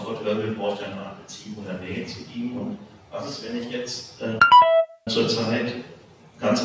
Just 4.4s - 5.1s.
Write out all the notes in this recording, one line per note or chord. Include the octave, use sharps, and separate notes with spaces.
F6
B5
E5